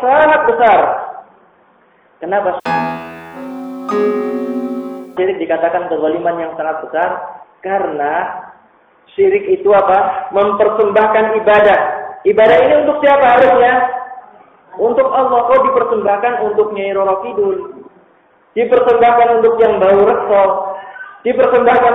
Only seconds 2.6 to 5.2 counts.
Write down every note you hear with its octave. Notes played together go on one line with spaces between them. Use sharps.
E2 G#5
F#3 C4
G#3 B3 D#6